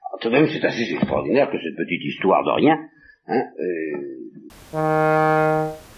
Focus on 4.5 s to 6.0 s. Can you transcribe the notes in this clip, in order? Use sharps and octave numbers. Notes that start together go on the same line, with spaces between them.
D#3